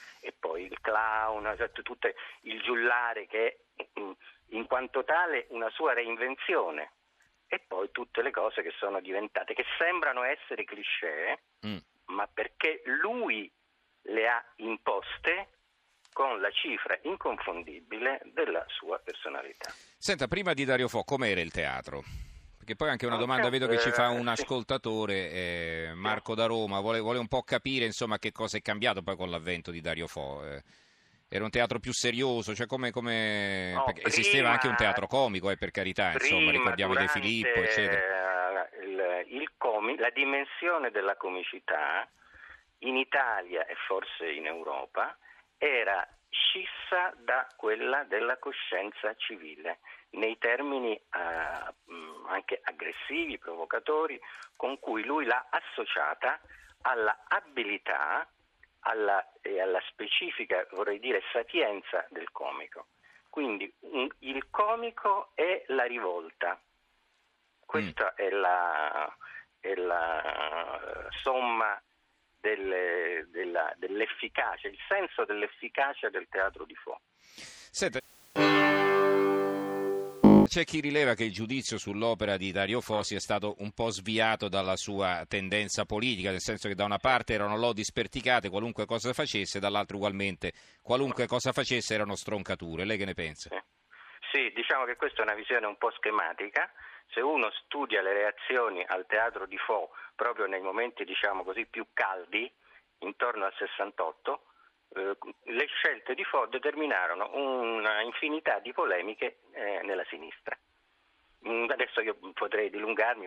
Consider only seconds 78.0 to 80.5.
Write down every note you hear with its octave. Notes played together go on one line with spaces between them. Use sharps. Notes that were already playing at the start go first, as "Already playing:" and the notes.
G2 D3 G3
G#1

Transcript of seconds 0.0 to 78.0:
e poi il clown, cioè tutto il giullare che è mm, in quanto tale una sua reinvenzione e poi tutte le cose che sono diventate, che sembrano essere cliché, mm. ma perché lui le ha imposte con la cifra inconfondibile della sua personalità. Senta, prima di Dario Fo, com'era il teatro? Che poi anche una domanda, vedo che ci fa un ascoltatore, eh, Marco da Roma, vuole, vuole, un po' capire insomma che cosa è cambiato poi con l'avvento di Dario Fo. Eh, era un teatro più serioso, cioè come, come... No, prima, esisteva anche un teatro comico, eh, per carità, prima, insomma, ricordiamo De Filippo, eccetera. Il, il comi, la dimensione della comicità in Italia e forse in Europa era scissa da quella della coscienza civile nei termini eh, anche aggressivi, provocatori, con cui lui l'ha associata alla abilità alla, e alla specifica, vorrei dire, sapienza del comico. Quindi un, il comico è la rivolta, questa mm. è, la, è, la, somma delle, della, dell'efficacia, il senso dell'efficacia del teatro di fuoco. Senta,